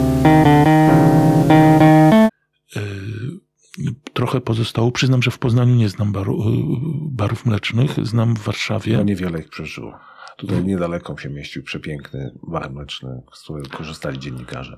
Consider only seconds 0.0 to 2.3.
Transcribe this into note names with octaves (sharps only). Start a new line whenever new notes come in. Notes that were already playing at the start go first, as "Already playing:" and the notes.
Already playing: D2 C3
D#3
D3
D#3
E1 E2 C#3
D#3
D#3
A3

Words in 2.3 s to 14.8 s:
yy, trochę pozostało. Przyznam, że w Poznaniu nie znam baru, y, barów mlecznych, znam w Warszawie. No niewiele ich przeżyło. Tutaj niedaleko się mieścił przepiękny bar mleczny, z którego korzystali dziennikarze.